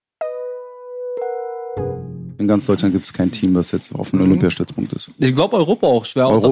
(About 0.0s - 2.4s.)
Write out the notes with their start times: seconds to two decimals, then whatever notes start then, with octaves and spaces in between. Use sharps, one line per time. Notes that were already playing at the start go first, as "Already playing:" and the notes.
0.21 B4 D#5
1.17 A#4 F#5
1.77 F1 G2 F3 G#4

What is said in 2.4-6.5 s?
In ganz Deutschland gibt es kein Team, das jetzt auf einem Olympiastützpunkt ist. Ich glaube Europa auch schwer, Europa.